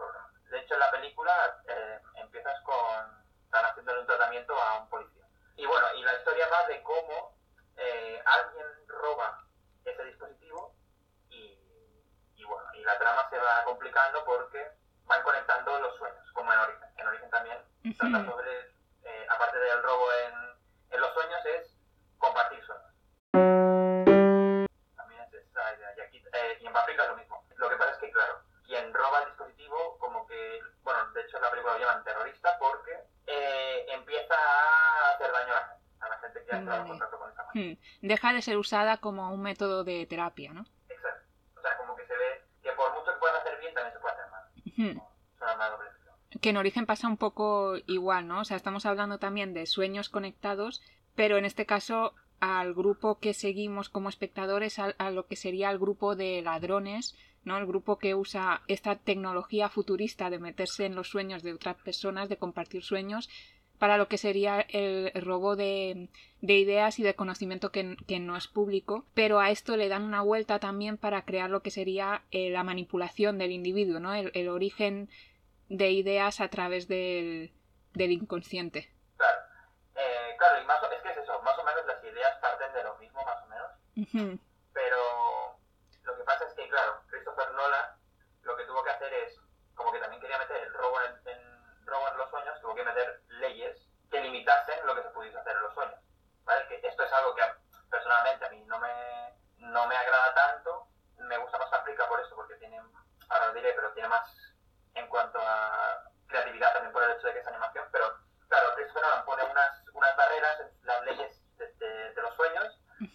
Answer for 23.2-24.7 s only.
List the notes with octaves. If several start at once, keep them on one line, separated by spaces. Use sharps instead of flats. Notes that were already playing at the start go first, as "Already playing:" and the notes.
F#3
G3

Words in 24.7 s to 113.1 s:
También es esa idea. Y, aquí, eh, y en lo mismo. Lo que pasa es que, claro, quien roba el dispositivo, como que, bueno, de hecho la película lo llaman terrorista porque eh, empieza a hacer daño a la gente, gente que ha entrado en contacto con esa máquina. Deja de ser usada como un método de terapia, ¿no? Exacto. O sea, como que se ve que por mucho que puedan hacer bien, también se puede hacer mal. Hmm. Es que en origen pasa un poco igual, ¿no? O sea, estamos hablando también de sueños conectados, pero en este caso al grupo que seguimos como espectadores, a, a lo que sería el grupo de ladrones, ¿no? El grupo que usa esta tecnología futurista de meterse en los sueños de otras personas, de compartir sueños, para lo que sería el robo de, de ideas y de conocimiento que, que, no es público, pero a esto le dan una vuelta también para crear lo que sería eh, la manipulación del individuo, ¿no? El, el, origen de ideas a través del, del inconsciente. Claro, eh, claro, y más, es que es eso, más o menos las ideas parten de lo mismo, más o menos, uh -huh. pero lo que pasa es que, claro, Christopher Nolan lo que tuvo que hacer es, como que también quería meter el sueños tuvo que meter leyes que limitasen lo que se pudiese hacer en los sueños. ¿vale? Que esto es algo que personalmente a mí no me, no me agrada tanto. Me gusta más África por eso, porque tiene, ahora lo diré, pero tiene más en cuanto a creatividad también por el hecho de que es animación. Pero claro, Christopher Nolan pone unas, unas barreras en las leyes de, los sueños.